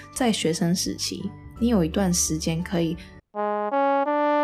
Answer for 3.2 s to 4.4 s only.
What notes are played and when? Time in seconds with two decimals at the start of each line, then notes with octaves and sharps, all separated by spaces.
3.36 G#3
3.71 C#4
4.06 D4